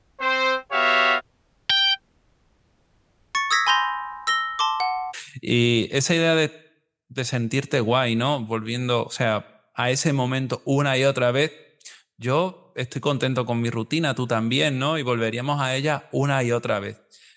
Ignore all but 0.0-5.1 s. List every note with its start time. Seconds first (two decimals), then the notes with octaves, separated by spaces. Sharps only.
0.20 C4 C5
0.72 B3 F#4 G4 C#5 E5 F5
1.70 G5
3.35 C#6 A6 C#7
3.51 D#6 E6 G#6 A#6 B6
3.67 G#5 B5 C6 G6 A#6 F7
4.27 E6 A#6 G7
4.59 A5 C6 D6
4.80 F#5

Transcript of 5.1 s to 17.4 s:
Y esa idea de, de sentirte guay, ¿no? Volviendo, o sea, a ese momento una y otra vez, yo estoy contento con mi rutina, tú también, ¿no? Y volveríamos a ella una y otra vez.